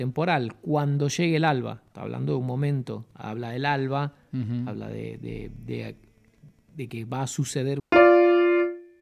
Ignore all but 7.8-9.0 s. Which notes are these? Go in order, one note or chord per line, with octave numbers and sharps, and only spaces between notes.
F4 D5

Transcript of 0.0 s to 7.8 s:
temporal. Cuando llegue el alba, está hablando de un momento, habla del alba, habla de, de, que va a suceder